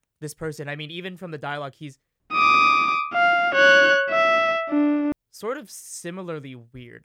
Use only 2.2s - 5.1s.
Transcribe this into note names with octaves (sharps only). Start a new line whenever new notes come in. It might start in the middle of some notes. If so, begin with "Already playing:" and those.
D6 D#6
F5
C#5 F#6
E5
D4